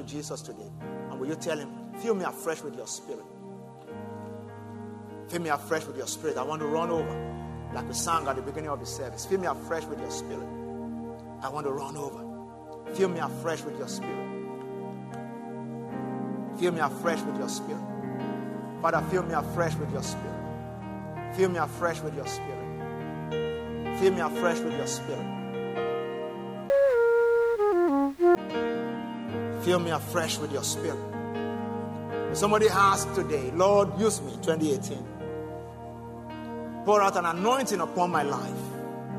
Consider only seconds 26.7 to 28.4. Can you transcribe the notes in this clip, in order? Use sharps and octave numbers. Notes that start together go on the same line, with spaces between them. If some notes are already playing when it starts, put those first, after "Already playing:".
Already playing: C#5
A#4
G#4
F4
C#4
F4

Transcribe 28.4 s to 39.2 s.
Fill me afresh with your spirit. Somebody asked today, Lord, use me 2018. Pour out an anointing upon my life